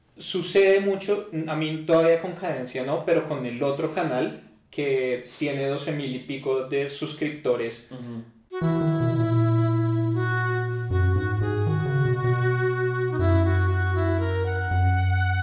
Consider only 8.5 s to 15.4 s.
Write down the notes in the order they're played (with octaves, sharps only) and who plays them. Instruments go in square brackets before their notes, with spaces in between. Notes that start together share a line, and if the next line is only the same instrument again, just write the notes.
[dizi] F#4
[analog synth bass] E3 [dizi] E4
[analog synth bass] D#3
B2
A#2
[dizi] F#4
[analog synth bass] F#2 [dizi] F#4
[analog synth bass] G#2 [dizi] F#4
[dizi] F#4
[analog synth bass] G#2 [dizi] G#4
[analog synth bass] D#3 [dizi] F#4
[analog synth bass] C#3
B2
B2
[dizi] D#4
[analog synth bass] F#2 [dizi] E4
[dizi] F#4
F#4
E4
A#4
F#5
[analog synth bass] F#2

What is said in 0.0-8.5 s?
sucede mucho, a mí todavía con cadencia no, pero con el otro canal que tiene 12 mil y pico de suscriptores,